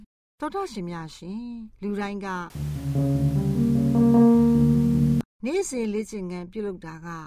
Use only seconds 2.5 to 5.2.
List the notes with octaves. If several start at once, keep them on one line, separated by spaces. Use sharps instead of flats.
D2
C#3
C#3
D2
G3
A#3
C#3
A#3
A#3
D2
D2
F#3
D2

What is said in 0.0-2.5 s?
သောတာရှင်များရှင်လူတိုင်းက